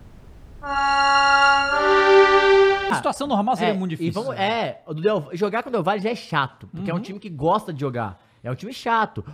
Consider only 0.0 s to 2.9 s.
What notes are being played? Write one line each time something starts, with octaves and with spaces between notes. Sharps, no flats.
C#4 F6
D4 G4